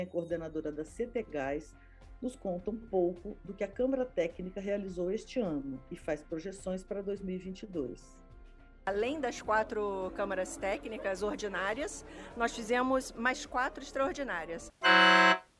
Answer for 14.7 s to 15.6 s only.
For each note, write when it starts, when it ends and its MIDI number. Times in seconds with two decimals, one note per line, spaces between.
14.84 15.31 54
14.84 15.31 64
14.84 15.31 72
14.84 15.31 90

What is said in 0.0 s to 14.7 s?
coordenadora da CT Gás, nos conta um pouco do que a Câmara Técnica realizou este ano e faz projeções para 2022. Além das quatro câmaras técnicas ordinárias, nós fizemos mais quatro extraordinárias.